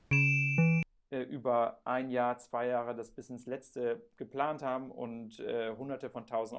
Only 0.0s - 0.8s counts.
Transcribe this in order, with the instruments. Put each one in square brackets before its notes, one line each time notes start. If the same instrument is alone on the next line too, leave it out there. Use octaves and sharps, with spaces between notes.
[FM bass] C#3 [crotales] D7 E7
[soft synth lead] E3